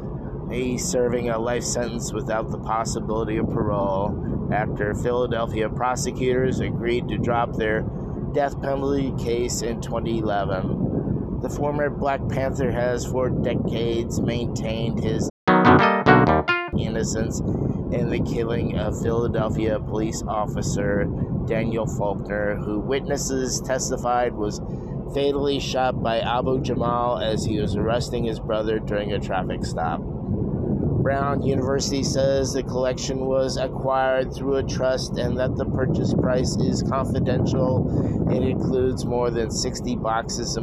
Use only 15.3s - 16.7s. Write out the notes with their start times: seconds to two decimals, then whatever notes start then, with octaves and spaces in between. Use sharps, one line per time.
15.48 D#3 F#3 B3
15.65 F#2 B2 D3 D#3 B3
15.79 G3 A#3 A4 D#5
16.06 B1 D3 A#3 F#4
16.27 D#2 G3
16.48 F4 F5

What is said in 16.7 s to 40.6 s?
innocence in the killing of Philadelphia police officer Daniel Faulkner, who witnesses testified was fatally shot by Abu Jamal as he was arresting his brother during a traffic stop. Brown University says the collection was acquired through a trust and that the purchase price is confidential. It includes more than 60 boxes of